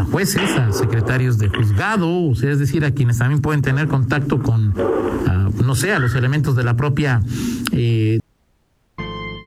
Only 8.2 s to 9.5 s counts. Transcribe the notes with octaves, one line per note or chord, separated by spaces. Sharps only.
G#1 F3 A3 C6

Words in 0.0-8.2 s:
a jueces, a secretarios de juzgado, o sea, es decir, a quienes también pueden tener contacto con, no sé, a los elementos de la propia, eh,